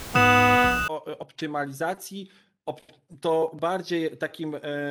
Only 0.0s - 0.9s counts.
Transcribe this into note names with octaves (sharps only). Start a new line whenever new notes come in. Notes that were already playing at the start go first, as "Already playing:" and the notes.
G#2 B3 D#6 F#6 E7
A#1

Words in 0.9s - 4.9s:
optymalizacji, to bardziej takim e,